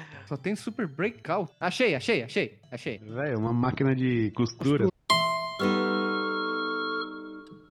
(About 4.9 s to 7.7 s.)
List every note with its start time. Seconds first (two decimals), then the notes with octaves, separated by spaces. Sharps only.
5.10 E5 C6
5.59 G3 B3 D#4 A4 C#6 F6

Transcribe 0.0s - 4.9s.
Só tem Super Breakout. Achei, achei, achei, achei. Velho, uma máquina de costura, Costura.